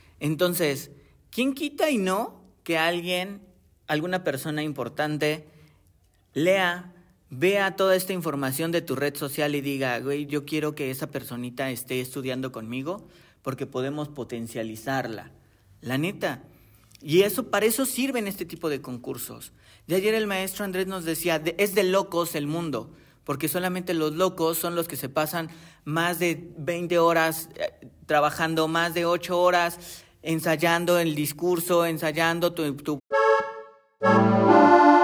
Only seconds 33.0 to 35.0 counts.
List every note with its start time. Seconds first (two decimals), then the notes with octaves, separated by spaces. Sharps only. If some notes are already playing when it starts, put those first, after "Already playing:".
33.12 A4 C#5
34.03 A2 G3 A4 C#5
34.47 D4 F4